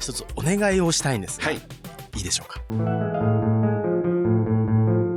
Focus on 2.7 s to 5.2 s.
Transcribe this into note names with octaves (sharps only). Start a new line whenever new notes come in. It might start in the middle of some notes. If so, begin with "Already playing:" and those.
Already playing: A2
E3
E5 F#5
G#3
D#5 F5
A2
A2
G#3
F3
F3
A2
A2
A2
F3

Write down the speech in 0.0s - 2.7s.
一つお願いをしたいんですが、はい。いいでしょうか？